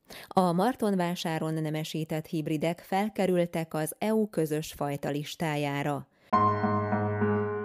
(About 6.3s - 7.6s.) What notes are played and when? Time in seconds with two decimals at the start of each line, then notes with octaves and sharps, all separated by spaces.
6.33 G#2 C6
6.63 G#2
6.92 G#2
7.21 G#3